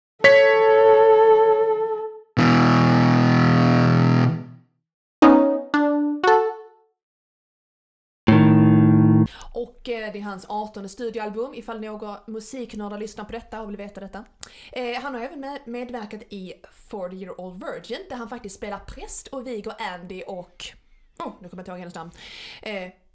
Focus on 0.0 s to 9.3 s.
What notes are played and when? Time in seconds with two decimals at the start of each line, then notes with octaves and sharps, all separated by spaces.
0.24 A4 C#5 B6
2.37 B2 E3
5.22 B3 C#4 D#4
5.74 D4
6.24 F#4 A4
8.28 A2 D#3